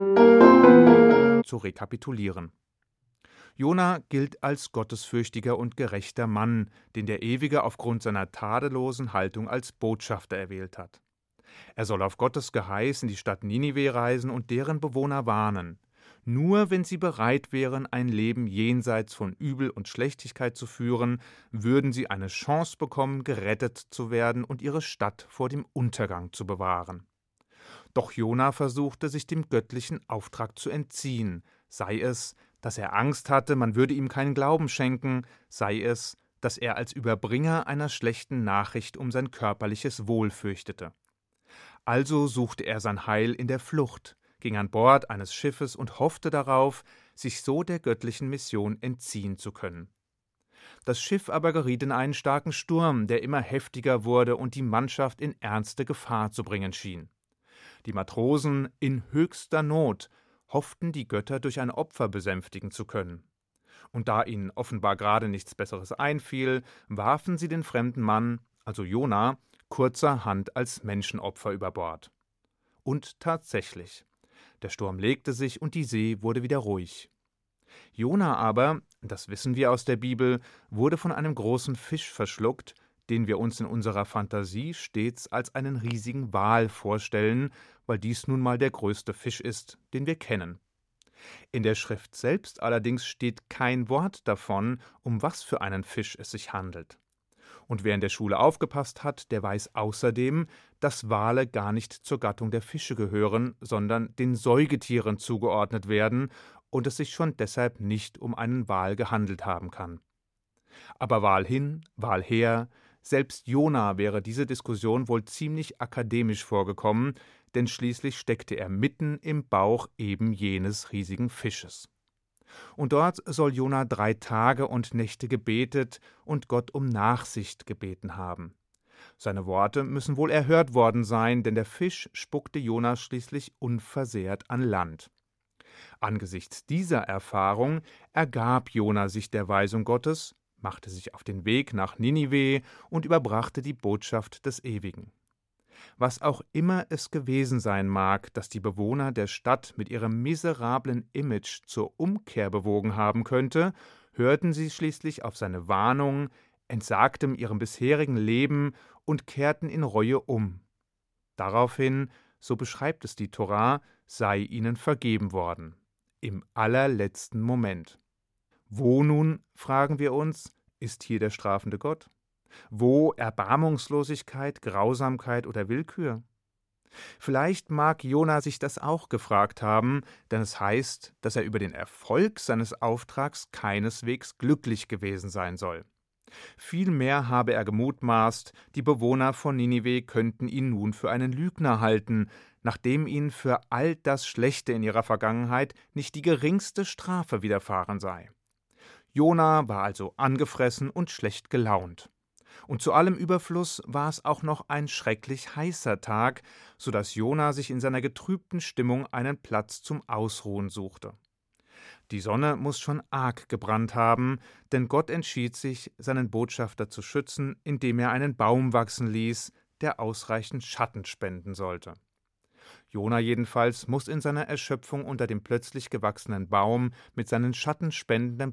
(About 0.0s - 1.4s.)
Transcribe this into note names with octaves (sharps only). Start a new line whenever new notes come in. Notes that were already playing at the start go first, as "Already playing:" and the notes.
Already playing: G3
A#3 A#4
A#2 C4 C5
E3 B3 B4
G#3 A#3 A#4
C#3 A#3 A#4